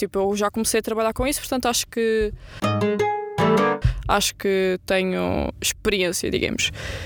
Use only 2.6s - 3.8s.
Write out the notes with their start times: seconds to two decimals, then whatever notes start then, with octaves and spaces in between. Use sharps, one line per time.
2.62 G#2 D#5
2.81 G#3
2.99 G#4
3.38 E3 G3 A3
3.57 D3 A#3 B3